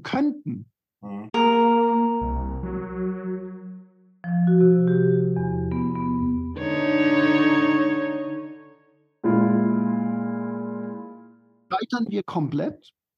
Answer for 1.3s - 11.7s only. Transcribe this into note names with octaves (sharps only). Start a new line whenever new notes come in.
A#3 A#4
C2
F#3
F3
F#4
C3
G4
E2
B3
B3
D3 D#4 C#5
A#2 G#3 E4 F4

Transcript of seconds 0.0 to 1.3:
könnten, mhm.